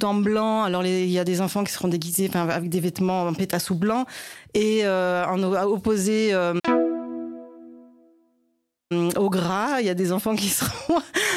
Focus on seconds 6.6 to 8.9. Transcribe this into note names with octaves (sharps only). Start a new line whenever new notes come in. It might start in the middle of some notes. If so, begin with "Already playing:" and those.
B3 E4